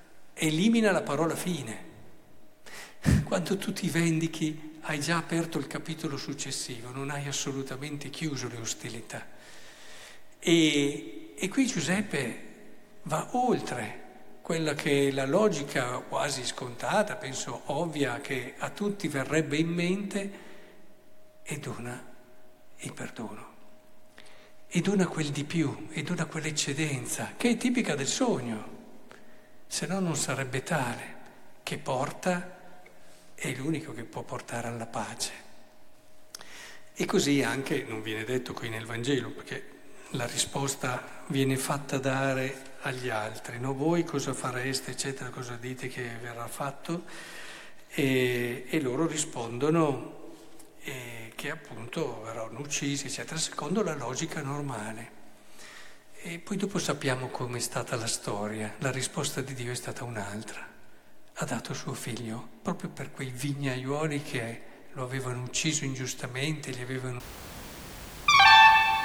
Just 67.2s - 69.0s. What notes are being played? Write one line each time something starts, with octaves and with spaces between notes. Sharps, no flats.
D6
C#6
G5
A5